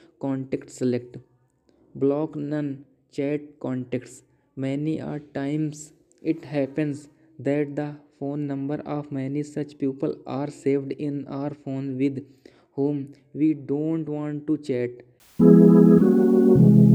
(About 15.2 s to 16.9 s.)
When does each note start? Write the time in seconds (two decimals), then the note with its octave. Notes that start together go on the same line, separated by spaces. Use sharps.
15.39 F3 G#3 B3 E4 G#4
15.98 G3 A#3 C#4 F#4
16.55 C3 E3 G#3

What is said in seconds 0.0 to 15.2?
contact select. Block none. Chat contacts. Many are times it happens that the phone number of many such people are saved in our phone with whom we don't want to chat.